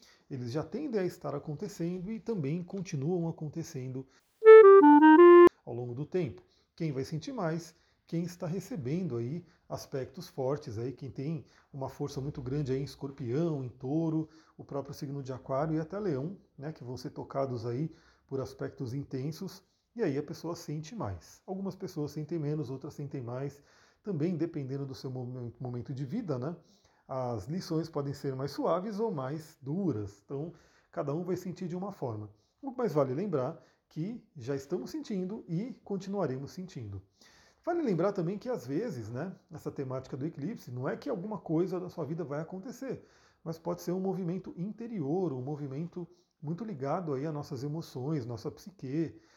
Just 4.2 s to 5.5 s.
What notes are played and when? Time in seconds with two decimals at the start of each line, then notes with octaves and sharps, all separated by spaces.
4.44 A4
4.63 G4
4.82 D4
5.00 D#4
5.18 F4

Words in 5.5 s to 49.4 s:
ao longo do tempo. Quem vai sentir mais? Quem está recebendo aí aspectos fortes aí, quem tem uma força muito grande aí em escorpião, em touro, o próprio signo de aquário e até leão, né, que vão ser tocados aí por aspectos intensos, e aí a pessoa sente mais. Algumas pessoas sentem menos, outras sentem mais, também dependendo do seu momento de vida, né? As lições podem ser mais suaves ou mais duras, então cada um vai sentir de uma forma. Mas vale lembrar que já estamos sentindo e continuaremos sentindo. Vale lembrar também que às vezes, né, essa temática do eclipse, não é que alguma coisa da sua vida vai acontecer, mas pode ser um movimento interior, um movimento muito ligado aí às nossas emoções, nossa psique.